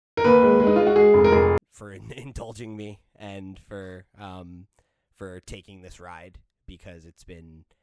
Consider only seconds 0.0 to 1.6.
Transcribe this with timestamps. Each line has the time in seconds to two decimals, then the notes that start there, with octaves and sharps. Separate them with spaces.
0.17 A#4
0.24 D#2 B4
0.42 G#3
0.60 G#3
0.67 D#4
0.76 G#3 F4
0.87 F#4
0.96 G#3 G#4
1.14 F1
1.24 A#4
1.32 F1 G#4